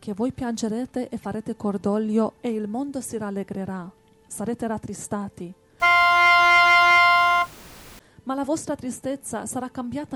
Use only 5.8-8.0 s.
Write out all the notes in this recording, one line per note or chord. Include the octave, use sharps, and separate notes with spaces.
F5 C6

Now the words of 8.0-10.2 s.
ma la vostra tristezza sarà cambiata